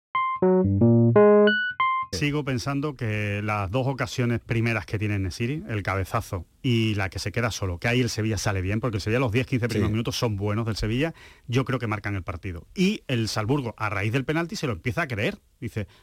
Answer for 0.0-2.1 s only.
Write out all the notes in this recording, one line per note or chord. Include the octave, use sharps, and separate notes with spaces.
C6
F#3
G2
A#2
G#3
F#6
C6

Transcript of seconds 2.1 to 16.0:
Sigo pensando que las dos ocasiones primeras que tiene Nesiri, el cabezazo y la que se queda solo, que ahí el Sevilla sale bien, porque el Sevilla los 10-15 primeros Sí. minutos son buenos del Sevilla, yo creo que marcan el partido. Y el Salburgo, a raíz del penalti, se lo empieza a creer. Dice,